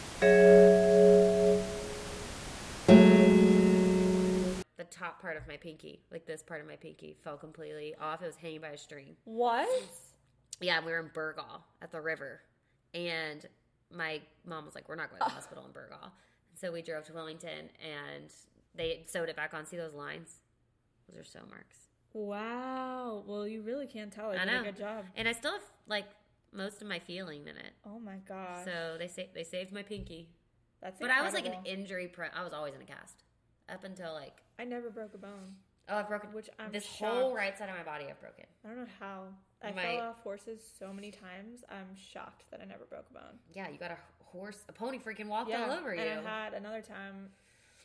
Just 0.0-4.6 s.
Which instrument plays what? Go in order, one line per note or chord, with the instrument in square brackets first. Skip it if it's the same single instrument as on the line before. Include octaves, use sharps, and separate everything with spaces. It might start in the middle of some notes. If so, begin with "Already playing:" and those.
[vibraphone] F#3 G#4 C#5 E5
[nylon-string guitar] F#3 G#3 A3